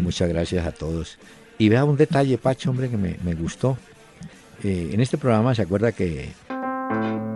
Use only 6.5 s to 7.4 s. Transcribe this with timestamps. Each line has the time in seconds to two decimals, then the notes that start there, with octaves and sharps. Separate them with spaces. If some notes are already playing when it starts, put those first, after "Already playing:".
Already playing: C4
6.63 C4
6.90 A2
7.17 A2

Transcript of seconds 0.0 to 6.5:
Sí, muchas gracias a todos. Y vea un detalle, Pacho, hombre, que me, gustó. Eh, en este programa se acuerda que